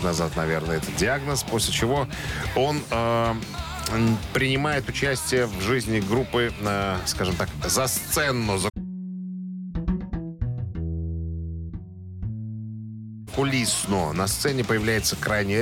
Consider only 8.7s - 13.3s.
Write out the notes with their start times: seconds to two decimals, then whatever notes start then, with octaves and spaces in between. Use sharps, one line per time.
8.76 F#3
9.75 E3
9.88 F#3
10.00 F#3
10.13 E3
10.41 B2
10.58 F#2
10.75 E2
11.73 F#2
12.22 A2